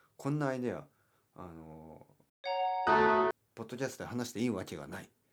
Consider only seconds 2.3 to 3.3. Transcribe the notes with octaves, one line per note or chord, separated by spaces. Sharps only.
C#5 F#5 A#5
A3 F#4 A#5 D#6 F#6 G6 A6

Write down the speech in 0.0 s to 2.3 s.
こんなアイデア。あの